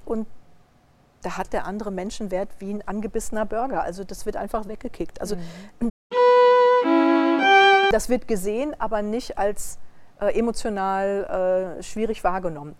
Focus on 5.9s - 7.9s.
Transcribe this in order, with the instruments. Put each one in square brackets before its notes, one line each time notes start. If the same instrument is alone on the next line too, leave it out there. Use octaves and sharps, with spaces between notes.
[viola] B4
C#4 E4
G4 G5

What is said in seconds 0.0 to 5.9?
Und da hat der andere Menschenwert wie ein angebissener Burger. Also das wird einfach weggekickt. Also mhm.